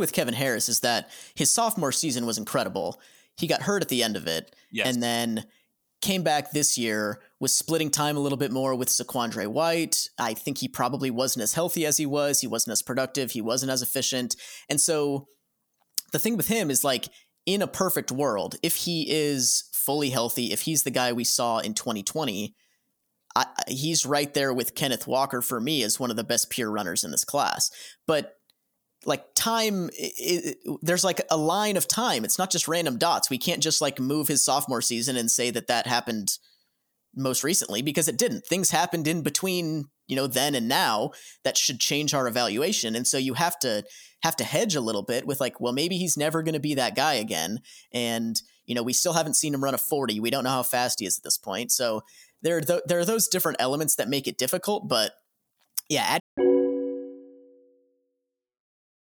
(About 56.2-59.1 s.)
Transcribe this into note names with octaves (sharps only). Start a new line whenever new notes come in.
C#4 F#4 B4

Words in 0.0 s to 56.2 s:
with Kevin Harris is that his sophomore season was incredible. he got hurt at the end of it, Yes. and then came back this year, was splitting time a little bit more with ZaQuandre White. I think he probably wasn't as healthy as he was. He wasn't as productive. He wasn't as efficient. And so the thing with him is like, in a perfect world, if he is fully healthy, if he's the guy we saw in 2020, I, he's right there with Kenneth Walker for me as one of the best pure runners in this class. But like time it, it, there's like a line of time. It's not just random dots. We can't just like move his sophomore season and say that that happened most recently because it didn't. Things happened in between you know then and now that should change our evaluation. And so you have to have to hedge a little bit with like well maybe he's never going to be that guy again. And you know we still haven't seen him run a 40 we don't know how fast he is at this point. So there are th- there are those different elements that make it difficult but yeah at